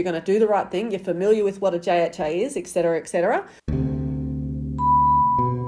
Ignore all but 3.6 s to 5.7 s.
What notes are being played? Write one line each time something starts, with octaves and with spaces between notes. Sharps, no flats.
D2 C3
B5
B2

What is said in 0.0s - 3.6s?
You're going to do the right thing. You're familiar with what a JHA is, etc., etc.